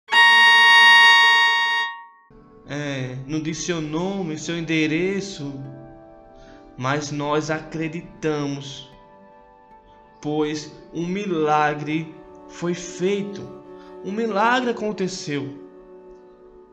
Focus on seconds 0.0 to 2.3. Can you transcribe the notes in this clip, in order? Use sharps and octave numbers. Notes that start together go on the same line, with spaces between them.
A#5 C#6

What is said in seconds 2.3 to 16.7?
é, não diz seu nome, seu endereço, mas nós acreditamos, pois um milagre foi feito, um milagre aconteceu.